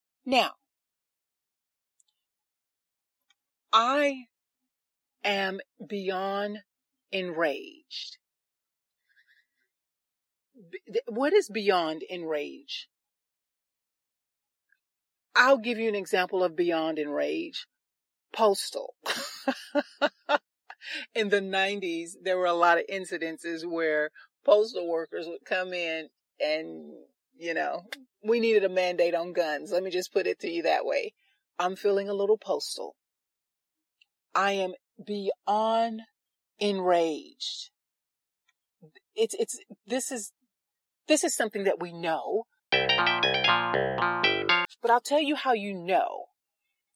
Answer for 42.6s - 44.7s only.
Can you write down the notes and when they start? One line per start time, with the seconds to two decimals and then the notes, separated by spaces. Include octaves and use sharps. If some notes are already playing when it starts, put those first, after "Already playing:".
42.72 C2 E5 G5
42.89 G5 A#5
42.98 A#2 F3
43.06 E5 G5
43.23 C2 G#5
43.34 G5
43.44 A#2 F3 F5 G#5
43.74 C2
43.98 A#2 F3
44.23 G1 E5 G5
44.49 F3 C#5 F5